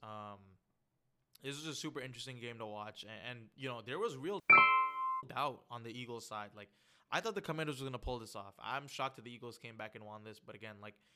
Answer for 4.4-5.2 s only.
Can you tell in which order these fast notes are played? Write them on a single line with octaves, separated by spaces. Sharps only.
D7 E6 C7 C6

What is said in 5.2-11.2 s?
doubt on the Eagles side. Like I thought the Commanders were gonna pull this off. I'm shocked that the Eagles came back and won this, but again, like